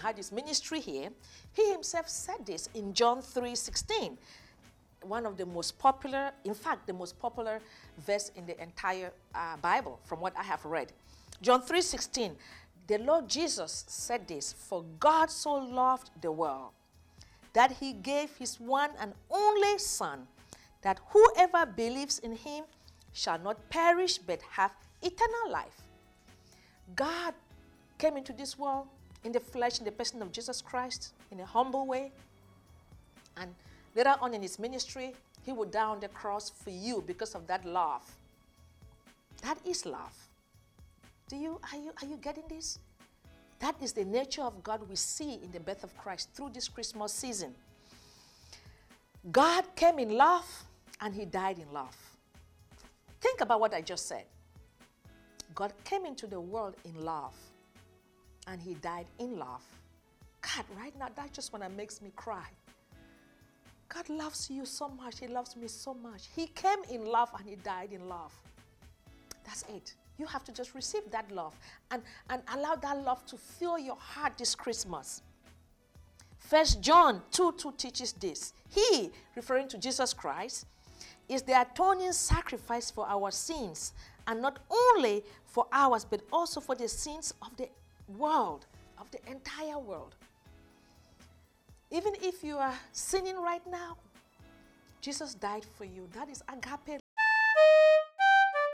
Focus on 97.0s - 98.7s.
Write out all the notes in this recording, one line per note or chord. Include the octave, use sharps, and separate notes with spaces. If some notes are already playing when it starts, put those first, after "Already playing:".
A5
D#5
G5
D5